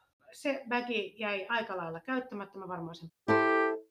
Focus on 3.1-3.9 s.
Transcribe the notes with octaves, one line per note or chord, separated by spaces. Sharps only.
E4 G4 A4 C5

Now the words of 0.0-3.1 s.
Se väki jäi aika lailla käyttämättä. Mä varmaan sen